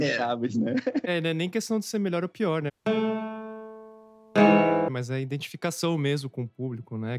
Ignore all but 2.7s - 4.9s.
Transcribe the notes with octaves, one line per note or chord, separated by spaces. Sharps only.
A3
G#2 E3 C#5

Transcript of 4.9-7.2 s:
Mas é a identificação mesmo com o público, né?